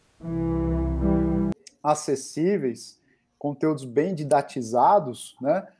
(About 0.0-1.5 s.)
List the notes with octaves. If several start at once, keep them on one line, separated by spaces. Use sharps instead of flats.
C2 C3 E3
E3 G3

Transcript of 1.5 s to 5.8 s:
acessíveis, conteúdos bem didatizados, né?